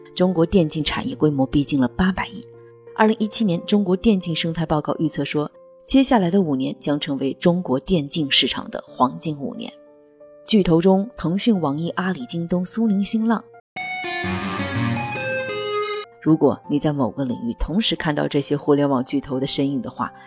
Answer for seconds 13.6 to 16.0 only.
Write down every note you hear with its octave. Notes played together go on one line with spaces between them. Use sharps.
F#5
F4
F#2
G2
C#4
A#2
G#5
C5
G#4